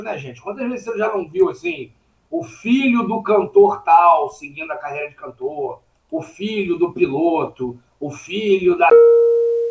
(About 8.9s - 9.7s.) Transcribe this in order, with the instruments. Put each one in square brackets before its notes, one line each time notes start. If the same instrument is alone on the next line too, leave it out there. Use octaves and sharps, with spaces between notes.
[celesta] A#4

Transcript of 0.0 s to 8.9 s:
né, gente? Quantas vezes você já não viu, assim, o filho do cantor tal seguindo a carreira de cantor, o filho do piloto, o filho da